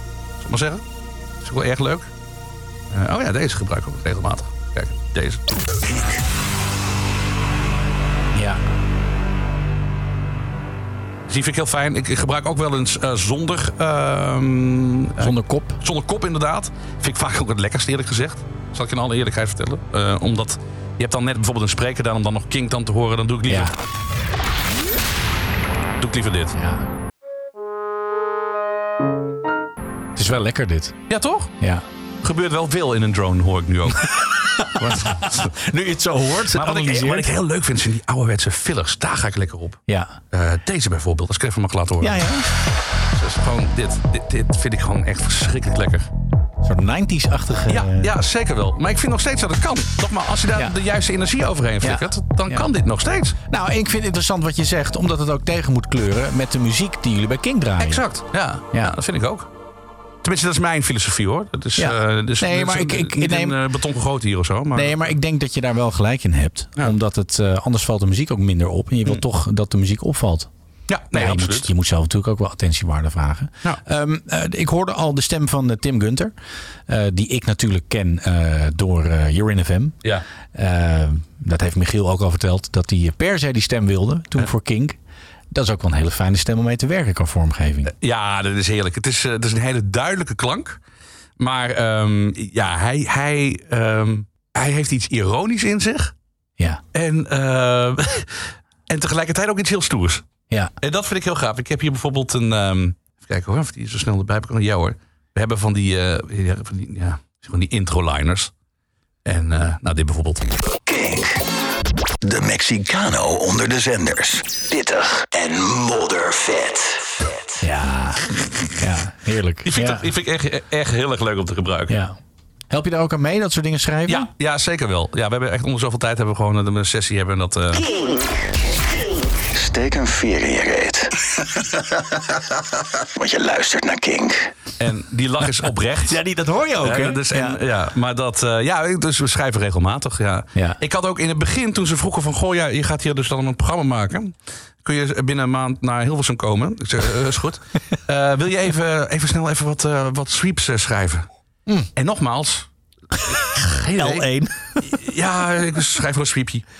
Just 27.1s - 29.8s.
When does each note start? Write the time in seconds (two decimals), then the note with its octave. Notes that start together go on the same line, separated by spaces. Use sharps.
27.23 C#5
27.56 G#3 G#4
28.11 A4
28.54 D#5
29.00 C#3 A4
29.44 D#4 A#5 F6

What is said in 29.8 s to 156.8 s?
Het is wel lekker dit. Ja, toch? Ja. Gebeurt wel veel in een drone, hoor ik nu ook. Nu je het zo hoort. maar wat ik, wat ik heel leuk vind, zijn die ouderwetse fillers. Daar ga ik lekker op. Ja. Eh, deze bijvoorbeeld, als ik even mag laten horen. Ja, ja. Dus gewoon dit, dit, dit vind ik gewoon echt verschrikkelijk lekker. Een soort 90s-achtige... Ja, ja, zeker wel. Maar ik vind nog steeds dat het kan. Toch maar, als je daar Ja. de juiste energie overheen flikkert, dan kan dit nog steeds. Nou, ik vind het interessant wat je zegt. Omdat het ook tegen moet kleuren met de muziek die jullie bij King draaien. Exact. Ja, Ja. ja. dat vind ik ook. Tenminste, dat is mijn filosofie hoor. Dat is, Ja. eh, dus, Nee, maar ik- ik- niet nee, een uh, beton gegoten hier of zo. Maar, Nee, maar ik denk dat je daar wel gelijk in hebt. Ja. Omdat het, eh, anders valt de muziek ook minder op. En je wil toch dat de muziek opvalt. ja, nee, Nou ja, je, absoluut. moet, je moet zelf natuurlijk ook wel attentiewaarde vragen. Ja. Ehm, eh, ik hoorde al de stem van eh, Tim Gunter. eh, die ik natuurlijk ken eh, door uh, Urin FM. Ja. Eh, dat heeft Michiel ook al verteld. Dat hij per se die stem wilde toen voor Kink. Dat is ook wel een hele fijne stem om mee te werken qua vormgeving. Ja, dat is heerlijk. Het is, eh, het is een hele duidelijke klank. Maar ehm, ja, hij, hij, ehm, hij heeft iets ironisch in zich. Ja, En, eh, en tegelijkertijd ook iets heel stoers. ja, En dat vind ik heel gaaf. Ik heb hier bijvoorbeeld een... ehm, even kijken hoor, of die zo snel erbij kan. Ja hoor. We hebben van die, eh, ja, van die, ja, van die intro-liners. En eh, nou, dit bijvoorbeeld. De Mexicano onder de zenders. Pittig en moddervet. ja, ja heerlijk. Die vind, ja. ik, vind ik echt, echt heel erg leuk om te gebruiken. ja. Help je daar ook aan mee, dat soort dingen schrijven? Ja, ja, zeker wel. Ja, we hebben echt onder zoveel tijd hebben we gewoon een sessie hebben en dat. eh, Een veer in je reet. Want je luistert naar Kink. en die lach is oprecht. Ja, die, dat hoor je ook, hè? dus, en, ja. ja. maar dat, eh, ja, dus we schrijven regelmatig. Ja. Ja. Ik had ook in het begin, toen ze vroegen van, goh, ja, je gaat hier dus dan een programma maken. Kun je binnen een maand naar Hilversum komen? Ik zei, eh, is goed. Eh, wil je even, even snel even wat, eh, wat sweeps eh, schrijven? En nogmaals, geen idee. L1. Ja, ik schrijf wel een sweepje.